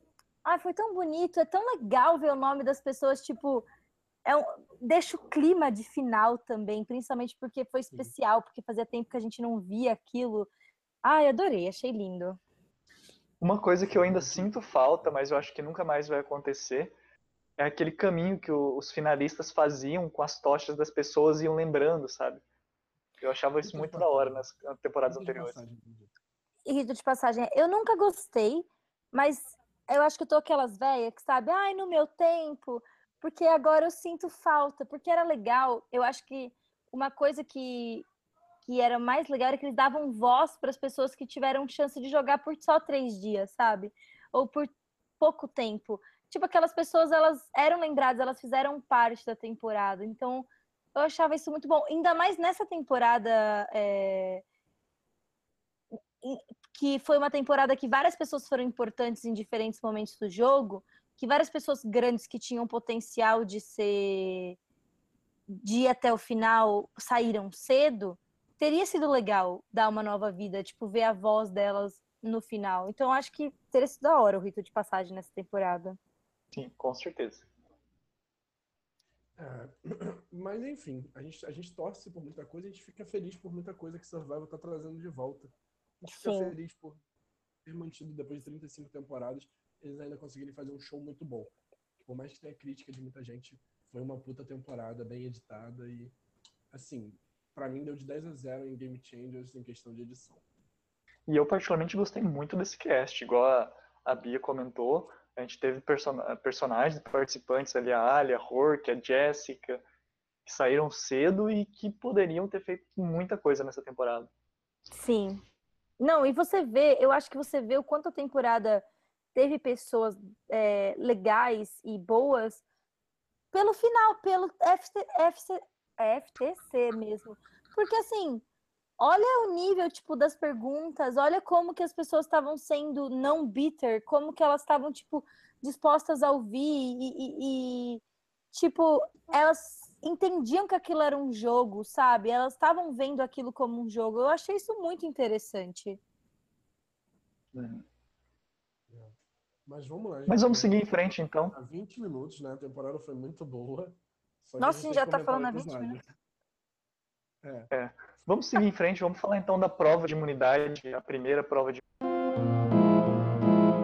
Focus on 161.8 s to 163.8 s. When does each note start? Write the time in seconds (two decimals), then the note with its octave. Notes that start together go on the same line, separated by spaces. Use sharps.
162.01 C4 F4
162.36 A#2
162.71 F3 G#3 E4
163.06 A#2
163.42 F3 G#3 E4